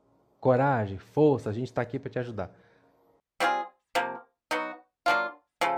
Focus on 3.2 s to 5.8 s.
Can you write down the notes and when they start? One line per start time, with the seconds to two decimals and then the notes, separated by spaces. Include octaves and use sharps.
3.40 G3 C4 F4 G#4
3.95 C3 F3 A#3
4.51 F#3 B3 D#4 F#4
5.06 F#3 A#3 D4 F4
5.61 C#3 F3 A3